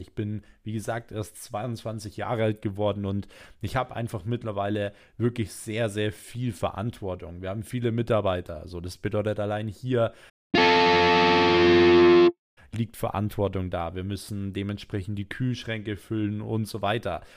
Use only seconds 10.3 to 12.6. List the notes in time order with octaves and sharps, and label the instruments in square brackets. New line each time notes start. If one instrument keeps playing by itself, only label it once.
[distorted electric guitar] F4 A4